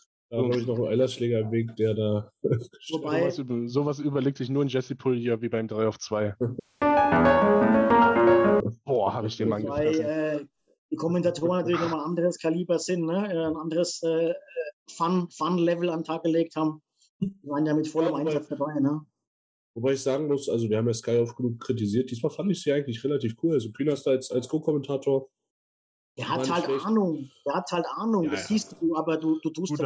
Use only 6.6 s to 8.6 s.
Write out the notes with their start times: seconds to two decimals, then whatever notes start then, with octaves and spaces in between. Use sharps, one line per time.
6.82 D4
6.97 G#5
7.12 E2
7.25 C#5
7.42 G#3
7.61 A2
7.74 C#4
7.90 A#3
8.02 F6
8.16 A#2
8.27 C#5
8.44 G#3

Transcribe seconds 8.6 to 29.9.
Boah, habe ich den Mann Wobei gefressen. äh, die Kommentatoren natürlich nochmal ein anderes Kaliber sind, ne? Äh, ein anderes äh, Fun- Fun-Level an den Tag gelegt haben. Die waren ja mit vollem Einsatz dabei, ne? Wobei ich sagen muss, also wir haben ja Sky oft genug kritisiert. Diesmal fand ich sie eigentlich relativ cool. Also Kühnerst als, als Co-Kommentator. Der hat halt schlecht. Ahnung. Der hat halt Ahnung. Ja, das ja. siehst du, aber du, du tust, Guter.